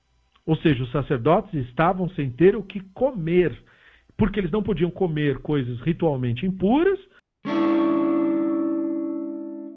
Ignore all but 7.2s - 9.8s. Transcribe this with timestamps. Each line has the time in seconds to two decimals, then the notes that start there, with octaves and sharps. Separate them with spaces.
7.45 G#3 C#4 D4 E4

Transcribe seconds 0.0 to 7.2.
Ou seja, os sacerdotes estavam sem ter o que comer, porque eles não podiam comer coisas ritualmente impuras,